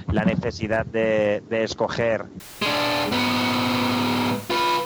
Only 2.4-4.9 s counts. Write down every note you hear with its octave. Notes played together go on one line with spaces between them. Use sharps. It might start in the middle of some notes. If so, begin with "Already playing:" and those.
G#3 D4
G#2 B3
F4 B4